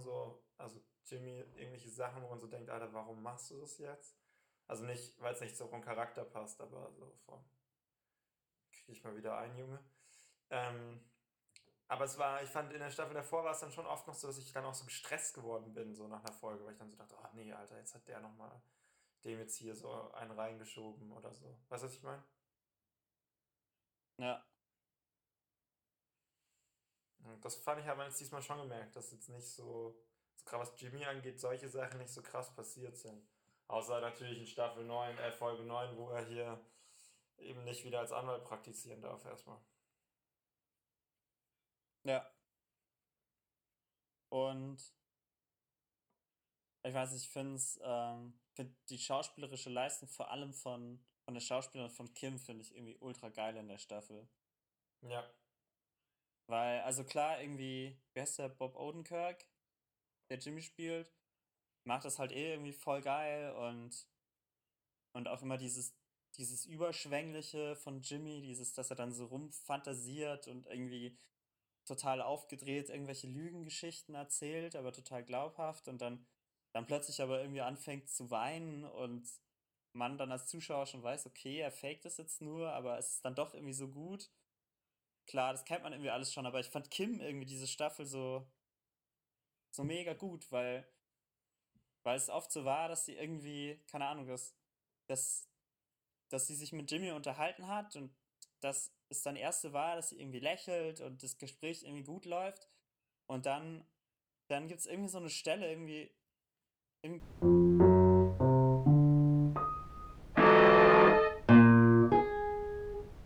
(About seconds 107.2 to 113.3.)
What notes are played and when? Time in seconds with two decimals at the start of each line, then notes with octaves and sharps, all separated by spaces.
107.42 F2
107.80 F#2
108.40 C3
108.86 D3
109.56 D#6
110.38 E3 F#3 A4 D#5
111.49 A#2
112.12 G#4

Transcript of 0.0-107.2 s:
so, also Jimmy, irgendwelche Sachen, wo man so denkt, Alter, warum machst du das jetzt? Also nicht, weil es nicht so vom Charakter passt, aber so vom kriege ich mal wieder ein, Junge. Ähm, aber es war, ich fand in der Staffel davor war es dann schon oft noch so, dass ich dann auch so gestresst geworden bin, so nach einer Folge, weil ich dann so dachte, oh nee, Alter, jetzt hat der nochmal dem jetzt hier so einen reingeschoben oder so. Weißt du, was ich meine? Ja. Das fand ich aber jetzt diesmal schon gemerkt, dass jetzt nicht so, so krass, was Jimmy angeht, solche Sachen nicht so krass passiert sind. Außer natürlich in Staffel 9, äh, Folge 9, wo er hier eben nicht wieder als Anwalt praktizieren darf erstmal. Ja. Und ich weiß nicht, ich finde ähm, find die schauspielerische Leistung vor allem von, von der Schauspielerin von Kim finde ich irgendwie ultra geil in der Staffel. Ja. Weil, also klar, irgendwie, wie heißt der Bob Odenkirk, der Jimmy spielt, macht das halt eh irgendwie voll geil und, und auch immer dieses, dieses Überschwängliche von Jimmy, dieses, dass er dann so rumfantasiert und irgendwie total aufgedreht irgendwelche Lügengeschichten erzählt, aber total glaubhaft und dann, dann plötzlich aber irgendwie anfängt zu weinen und man dann als Zuschauer schon weiß, okay, er faked das jetzt nur, aber es ist dann doch irgendwie so gut. Klar, das kennt man irgendwie alles schon, aber ich fand Kim irgendwie diese Staffel so, so mega gut, weil weil es oft so war, dass sie irgendwie, keine Ahnung, dass, dass, dass sie sich mit Jimmy unterhalten hat und dass es dann erste war, dass sie irgendwie lächelt und das Gespräch irgendwie gut läuft. Und dann, dann gibt es irgendwie so eine Stelle, irgendwie, irgendwie